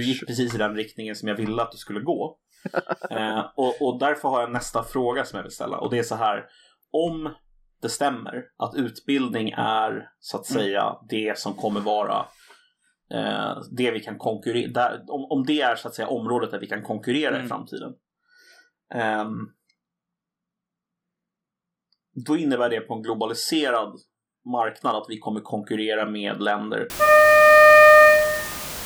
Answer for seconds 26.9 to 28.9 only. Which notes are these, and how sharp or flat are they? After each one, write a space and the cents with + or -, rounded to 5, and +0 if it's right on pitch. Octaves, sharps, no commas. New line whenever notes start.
D#5 -40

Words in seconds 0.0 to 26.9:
gick precis i den riktningen som jag ville att du skulle gå. eh, och, och därför har jag nästa fråga som jag vill ställa. Och det är så här. Om det stämmer att utbildning är så att Mm. säga det som kommer vara eh, det vi kan konkurrera, där, om, om det är så att säga området där vi kan konkurrera i Mm. framtiden. Ehm, då innebär det på en globaliserad marknad att vi kommer konkurrera med länder